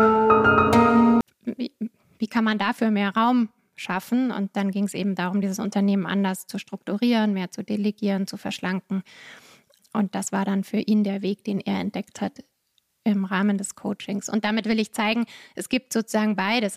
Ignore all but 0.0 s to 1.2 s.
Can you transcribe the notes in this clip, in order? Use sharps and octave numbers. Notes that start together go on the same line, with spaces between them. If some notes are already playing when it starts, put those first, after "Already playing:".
Already playing: A3 F6
D#6
F6
D#6
A#3